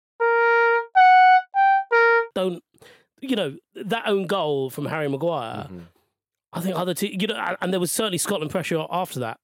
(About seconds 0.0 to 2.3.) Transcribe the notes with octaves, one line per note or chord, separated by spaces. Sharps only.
A#4
F#5
G5
A#4